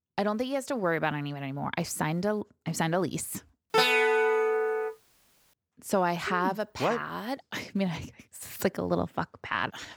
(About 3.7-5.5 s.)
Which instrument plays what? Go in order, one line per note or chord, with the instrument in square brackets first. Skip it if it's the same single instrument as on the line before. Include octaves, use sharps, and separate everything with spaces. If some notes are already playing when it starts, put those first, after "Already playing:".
[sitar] B3 A4